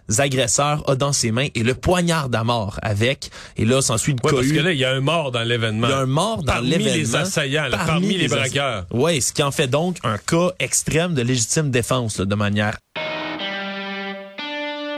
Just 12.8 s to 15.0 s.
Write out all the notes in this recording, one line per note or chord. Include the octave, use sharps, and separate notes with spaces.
E2 D#4
G3
D4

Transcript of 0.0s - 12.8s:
agresseurs a dans ses mains et le poignarde à mort avec. Et là, s'ensuit une Ouais, parce que là, il y a un mort dans l'événement. Il y a un mort dans Parmi l'événement. les assaillants, là, parmi, les braqueurs. Ouais, ce qui en fait donc un cas extrême de légitime défense là, de manière